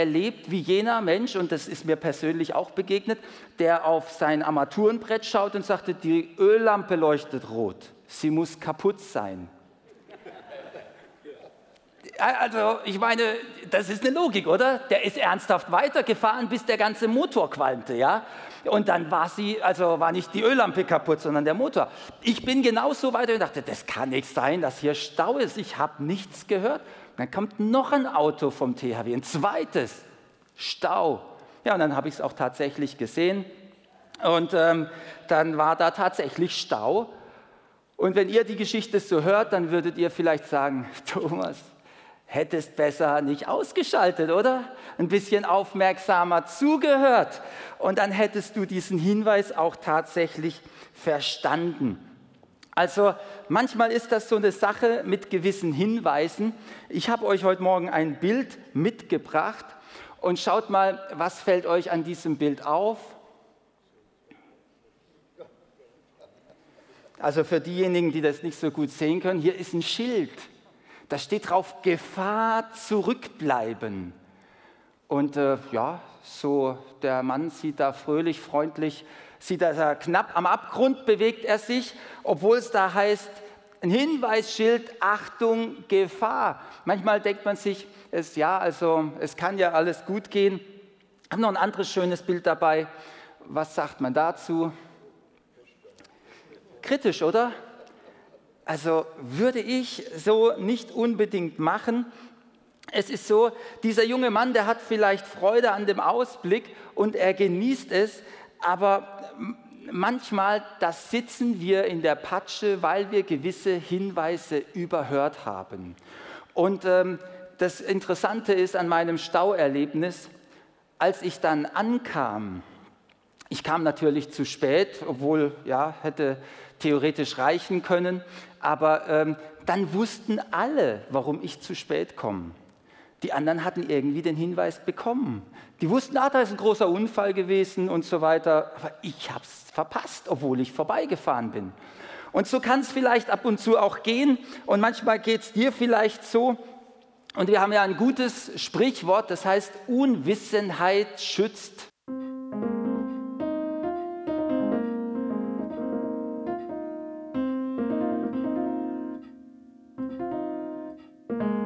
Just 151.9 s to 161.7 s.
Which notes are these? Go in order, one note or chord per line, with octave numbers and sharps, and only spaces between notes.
C4
G#3
A#3
C4
C4
D#4
F4
D#4
D#4
C4
G#3
A#3
C4
G#3
C4
D#4
D#4
A#3
C4
A#3
D#4
F4
D#4
C4
A#3
D#4
F4
D#4
A#3
C4
D#4
F4
D#4
C4
C4
F4
D#4
A#3
G#3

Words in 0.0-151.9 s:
erlebt wie jener Mensch, und das ist mir persönlich auch begegnet, der auf sein Armaturenbrett schaut und sagte, die Öllampe leuchtet rot, sie muss kaputt sein. Also ich meine, das ist eine Logik, oder? Der ist ernsthaft weitergefahren, bis der ganze Motor qualmte, ja? Und dann war sie, also war nicht die Öllampe kaputt, sondern der Motor. Ich bin genauso weiter und dachte, das kann nicht sein, dass hier Stau ist. Ich habe nichts gehört. Dann kommt noch ein Auto vom THW, ein zweites. Stau. Ja, und dann habe ich es auch tatsächlich gesehen. Und ähm, dann war da tatsächlich Stau. Und wenn ihr die Geschichte so hört, dann würdet ihr vielleicht sagen, Thomas, hättest besser nicht ausgeschaltet, oder? Ein bisschen aufmerksamer zugehört. Und dann hättest du diesen Hinweis auch tatsächlich verstanden. Also manchmal ist das so eine Sache mit gewissen Hinweisen. Ich habe euch heute Morgen ein Bild mitgebracht und schaut mal, was fällt euch an diesem Bild auf? Also für diejenigen, die das nicht so gut sehen können, hier ist ein Schild. Da steht drauf, Gefahr zurückbleiben. Und äh, ja, so der Mann sieht da fröhlich, freundlich, sieht da knapp am Abgrund bewegt er sich, obwohl es da heißt, ein Hinweisschild, Achtung, Gefahr. Manchmal denkt man sich, es, ja, also es kann ja alles gut gehen. Ich habe noch ein anderes schönes Bild dabei. Was sagt man dazu? Kritisch, oder? Also würde ich so nicht unbedingt machen. Es ist so, dieser junge Mann, der hat vielleicht Freude an dem Ausblick und er genießt es, aber manchmal, das sitzen wir in der Patsche, weil wir gewisse Hinweise überhört haben. Und ähm, das Interessante ist an meinem Stauerlebnis, als ich dann ankam, Ich kam natürlich zu spät, obwohl ja hätte theoretisch reichen können, aber ähm, dann wussten alle, warum ich zu spät komme. Die anderen hatten irgendwie den Hinweis bekommen. Die wussten, ah, da ist ein großer Unfall gewesen und so weiter, aber ich habe es verpasst, obwohl ich vorbeigefahren bin. Und so kann es vielleicht ab und zu auch gehen und manchmal geht es dir vielleicht so. Und wir haben ja ein gutes Sprichwort, das heißt, Unwissenheit schützt